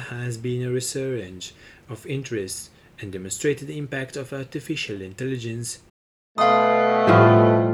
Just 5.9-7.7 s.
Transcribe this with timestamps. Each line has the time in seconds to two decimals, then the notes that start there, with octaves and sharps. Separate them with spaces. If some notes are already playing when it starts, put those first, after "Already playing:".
6.38 B2 A3 F5 C6 D#6
7.07 A2 F3 G3 F4 G4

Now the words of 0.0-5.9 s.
has been a resurgence of interest and demonstrated impact of artificial intelligence